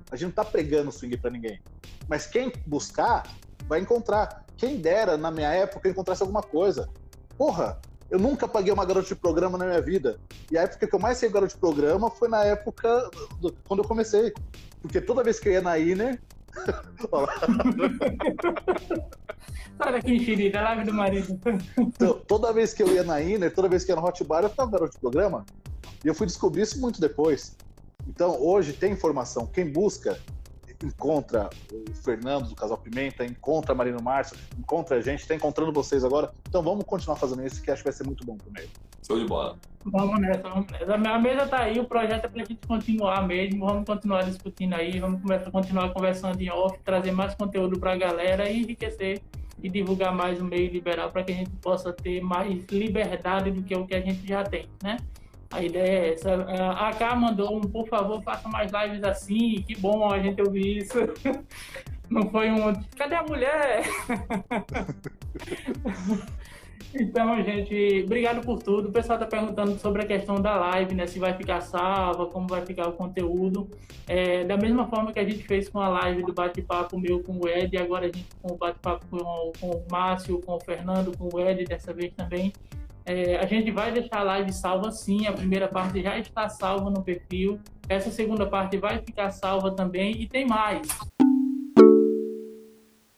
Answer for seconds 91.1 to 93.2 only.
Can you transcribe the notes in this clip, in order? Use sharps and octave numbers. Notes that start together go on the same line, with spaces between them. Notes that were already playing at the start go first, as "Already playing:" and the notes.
C4 D4
A3 D4 F#4 A4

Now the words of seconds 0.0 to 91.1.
A gente não tá pregando swing para ninguém. Mas quem buscar, vai encontrar. Quem dera, na minha época, encontrasse alguma coisa. Porra, eu nunca paguei uma garota de programa na minha vida. E a época que eu mais sei garota de programa foi na época do, quando eu comecei. Porque toda vez que eu ia na Iner. Sai daqui, enxerida, live do marido. Então, toda vez que eu ia na Iner, toda vez que ia no Hot Bar, eu ficava garoto de programa. E eu fui descobrir isso muito depois. Então, hoje tem informação. Quem busca, encontra o Fernando do Casal Pimenta, encontra a Marino Márcio, encontra a gente, está encontrando vocês agora. Então vamos continuar fazendo isso, que acho que vai ser muito bom também. Show de bola. Vamos nessa, vamos nessa. A mesa tá aí, o projeto é pra gente continuar mesmo, vamos continuar discutindo aí, vamos começar, continuar conversando em off, trazer mais conteúdo pra galera e enriquecer e divulgar mais o meio liberal para que a gente possa ter mais liberdade do que o que a gente já tem, né? A ideia é essa. A K mandou um, por favor, faça mais lives assim. Que bom a gente ouvir isso. Não foi um. Cadê a mulher? Então, gente, obrigado por tudo. O pessoal está perguntando sobre a questão da live, né? Se vai ficar salva, como vai ficar o conteúdo. É, da mesma forma que a gente fez com a live do bate-papo meu com o Ed, agora a gente com o bate-papo com, com, o Márcio, com o Fernando, com o Ed, dessa vez também. É, a gente vai deixar a live salva sim, a primeira parte já está salva no perfil, essa segunda parte vai ficar salva também e tem mais.